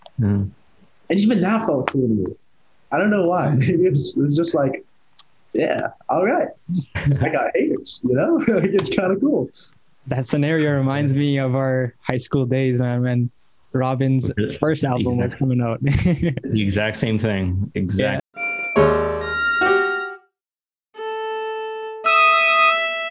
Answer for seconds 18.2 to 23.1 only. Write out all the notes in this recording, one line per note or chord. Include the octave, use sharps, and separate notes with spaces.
F5 D7
D#2 G#3 C#5 D5 E5
F6 A#6
F#4 G4
A4
E5 D#6 E6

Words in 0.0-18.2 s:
Mm. And even that felt cool to me. I don't know why. It was, it was just like, yeah, all right, I got haters. You know, like, it's kind of cool. That scenario reminds me of our high school days, man. When Robin's first album was coming out. The exact same thing. Exact Yeah.